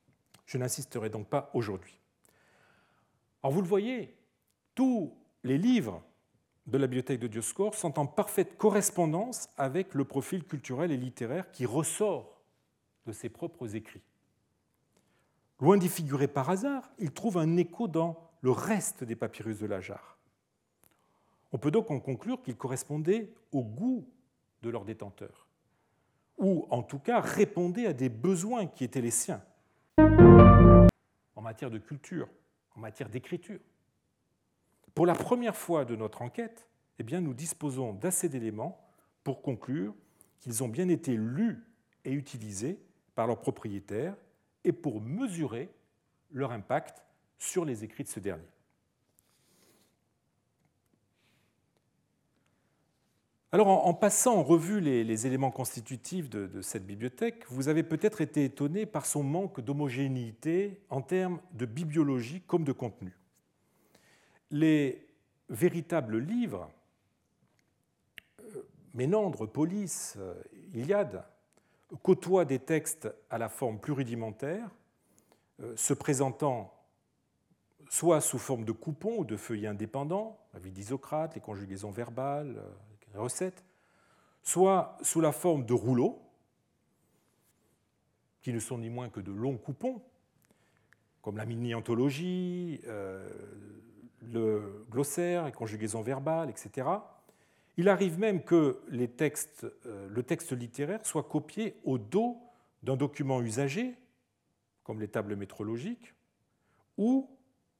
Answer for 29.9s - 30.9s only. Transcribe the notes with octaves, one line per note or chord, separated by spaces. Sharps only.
G#1 D#4
F#2 D3 F#3 A#3 F4
G#1 D5
G#2 F3